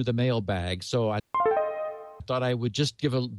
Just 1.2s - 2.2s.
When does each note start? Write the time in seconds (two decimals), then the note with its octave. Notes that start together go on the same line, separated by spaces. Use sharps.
1.34 C6
1.40 F5
1.46 A4
1.51 G5
1.57 D#5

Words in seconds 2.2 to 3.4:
thought I would just give a